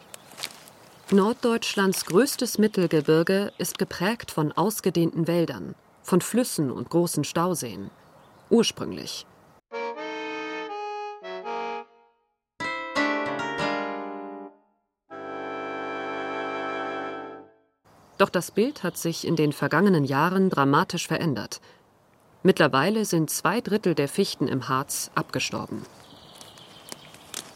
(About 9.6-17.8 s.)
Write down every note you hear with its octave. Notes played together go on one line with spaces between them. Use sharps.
A#3 A#4 C#5
D#4 A4 D#5
G#4
F#3 E5
A#3 G#4
E4 C5
G#3 A3 D4 F#4 G4 E5
C#3
A#4
G3 G#3 D4 F4
G2 D3 C#4 E4 A4 G5